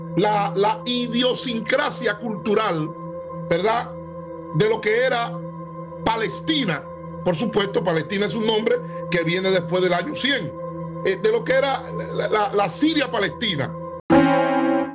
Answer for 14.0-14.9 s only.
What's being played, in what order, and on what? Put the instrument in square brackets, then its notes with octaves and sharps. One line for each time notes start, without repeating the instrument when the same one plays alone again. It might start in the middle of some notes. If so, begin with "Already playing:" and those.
[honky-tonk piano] E3 C4 C#4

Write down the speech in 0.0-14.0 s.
la, la idiosincrasia cultural, ¿verdad? De lo que era Palestina. Por supuesto, Palestina es un nombre que viene después del año 100. Eh, de lo que era la, la Siria Palestina